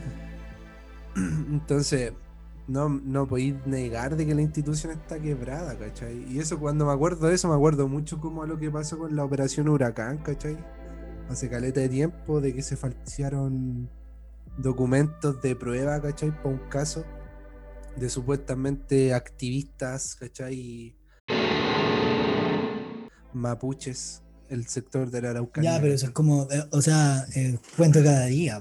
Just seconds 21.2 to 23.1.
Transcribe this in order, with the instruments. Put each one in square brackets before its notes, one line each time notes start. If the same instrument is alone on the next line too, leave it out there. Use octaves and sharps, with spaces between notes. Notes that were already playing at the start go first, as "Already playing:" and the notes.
[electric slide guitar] A#3 C4 D4 F#4 G#4 A4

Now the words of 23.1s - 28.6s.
Mapuches, el sector de la Araucanía. Ya, pero eso es como, eh, o sea, eh, cuento cada día.